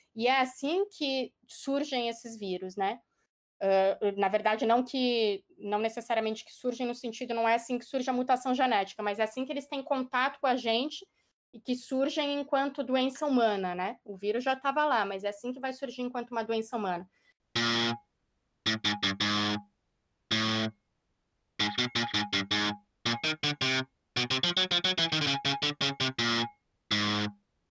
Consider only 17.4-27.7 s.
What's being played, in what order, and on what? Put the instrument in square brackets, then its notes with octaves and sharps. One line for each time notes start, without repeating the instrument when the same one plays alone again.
[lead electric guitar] A#2
A2
G#2
G2
G#2
A2
G#2
B2
A#2
G#2
G2
G#2
A#2
D#3
D3
C3
B2
C3
F3
F#3
F3
F#3
E3
D#3
D3
C#3
C#3
D3
C#3
C3
A#2
G#2